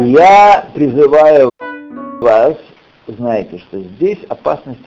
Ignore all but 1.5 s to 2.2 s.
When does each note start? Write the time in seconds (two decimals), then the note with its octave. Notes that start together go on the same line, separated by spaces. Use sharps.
1.60 D4 B4
1.90 B3
1.96 C#4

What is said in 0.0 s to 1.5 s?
я призываю